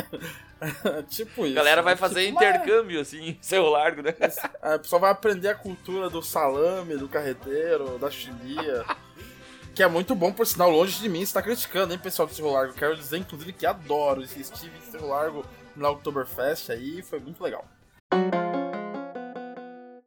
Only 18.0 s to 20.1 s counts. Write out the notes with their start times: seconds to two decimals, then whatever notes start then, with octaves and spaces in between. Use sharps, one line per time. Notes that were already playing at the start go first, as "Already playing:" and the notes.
18.12 F#3 G3 F#4
18.32 F3 G#3 F4
18.53 C#4
18.73 G#3
18.94 C#4
19.15 B3
19.36 B3
19.57 B3